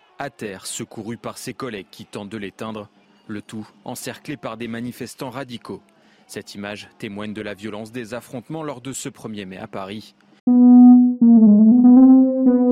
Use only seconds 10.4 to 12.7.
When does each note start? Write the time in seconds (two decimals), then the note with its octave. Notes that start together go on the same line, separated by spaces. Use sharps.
10.47 B3
11.21 A#3
11.37 A3
11.46 G#3
11.59 A3
11.72 B3
11.84 B3
11.96 C4
12.46 B3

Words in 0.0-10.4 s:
à terre, secouru par ses collègues qui tentent de l'éteindre, le tout encerclé par des manifestants radicaux. Cette image témoigne de la violence des affrontements lors de ce 1er mai à Paris.